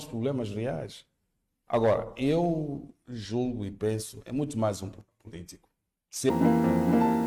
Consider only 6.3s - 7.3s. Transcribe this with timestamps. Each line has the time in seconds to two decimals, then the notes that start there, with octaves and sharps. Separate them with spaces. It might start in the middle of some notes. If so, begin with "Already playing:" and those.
Already playing: F2 E3 A#3 A#5
6.41 E3 A#3
6.64 F2
6.88 E3 A#3
7.01 A5